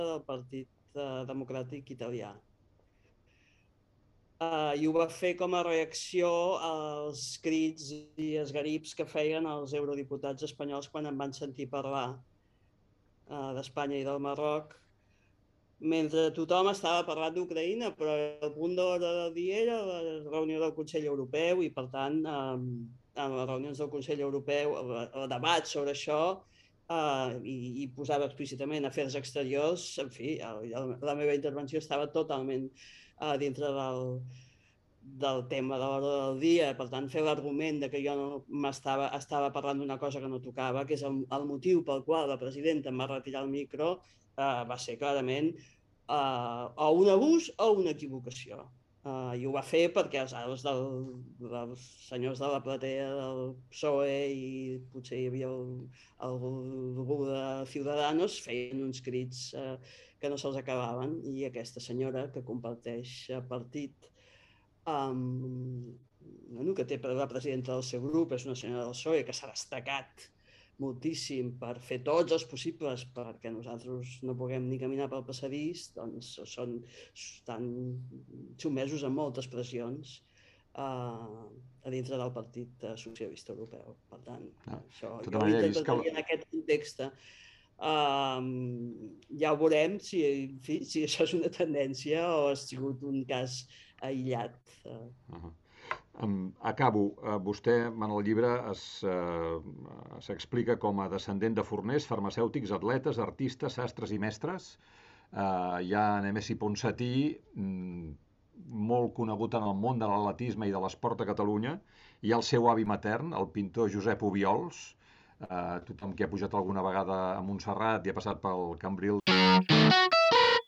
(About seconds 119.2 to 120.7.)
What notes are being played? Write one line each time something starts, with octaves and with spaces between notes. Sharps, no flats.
F#3 A#4
D#3 A3
F#4
E5
A#4 B4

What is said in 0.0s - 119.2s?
del Partit uh, Democràtic Italià. Uh, I ho va fer com a reacció als crits i esgarips que feien els eurodiputats espanyols quan em van sentir parlar uh, d'Espanya i del Marroc, mentre tothom estava parlant d'Ucraïna, però el punt d'hora del dia era la reunió del Consell Europeu i, per tant, um, en les reunions del Consell Europeu, el, el debat sobre això, eh, i, i posava explícitament afers exteriors, en fi, el, el, la meva intervenció estava totalment eh, dintre del, del tema de l'hora del dia, per tant, fer l'argument de que jo no m'estava estava parlant d'una cosa que no tocava, que és el, el motiu pel qual la presidenta em va retirar el micro, eh, va ser clarament eh, o un abús o una equivocació. Uh, I ho va fer perquè els arbres del, dels senyors de la platea del PSOE i potser hi havia algú de Ciudadanos feien uns crits uh, que no se'ls acabaven. I aquesta senyora que comparteix partit um, bueno, que té per la presidenta del seu grup, és una senyora del PSOE que s'ha destacat moltíssim per fer tots els possibles perquè nosaltres no puguem ni caminar pel passadís, doncs són, estan sotmesos a moltes pressions uh, a dintre del Partit Socialista Europeu. Per tant, no, això jo ho interpretaria que... en aquest context Um, ja ho veurem si, en fi, si això és una tendència o ha sigut un cas aïllat. Uh -huh. Acabo. Uh, vostè, en el llibre, s'explica uh, com a descendent de forners, farmacèutics, atletes, artistes, sastres i mestres. Uh, hi ha Nemesi Ponsatí, mm, molt conegut en el món de l'atletisme i de l'esport a Catalunya, i el seu avi matern, el pintor Josep Ubiols, eh, tothom que ha pujat alguna vegada a Montserrat i ha passat pel Cambril